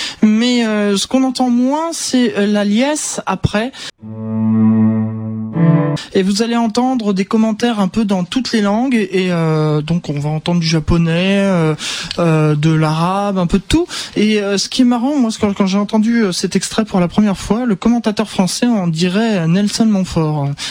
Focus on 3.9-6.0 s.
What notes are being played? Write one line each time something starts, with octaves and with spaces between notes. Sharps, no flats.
A2
D3 E3